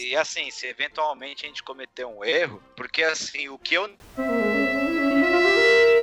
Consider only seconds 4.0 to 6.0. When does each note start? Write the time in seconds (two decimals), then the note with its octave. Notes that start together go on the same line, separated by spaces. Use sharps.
4.18 C4 E5
4.29 A#3
4.41 G#3
4.53 C#4
4.64 C4
4.76 C#4
4.87 E4
4.99 C#4
5.10 C#4
5.22 F4 E5
5.33 F4
5.45 G4
5.57 A#4